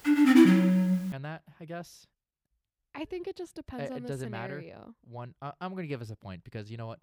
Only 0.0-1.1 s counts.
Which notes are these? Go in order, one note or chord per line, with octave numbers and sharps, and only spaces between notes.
D4
D4
C4
E4
F#3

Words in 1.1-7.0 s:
on that, I guess. I think it just depends Uh, on it the doesn't matter. scenario. One, uh, I'm gonna give us a point because you know what?